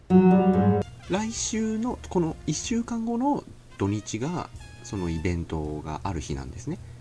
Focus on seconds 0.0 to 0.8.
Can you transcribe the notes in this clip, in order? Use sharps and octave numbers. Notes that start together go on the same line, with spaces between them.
F#3
G3
G#2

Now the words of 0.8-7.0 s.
来週の、この1週間後の 土日が、そのイベントがある日なんですね。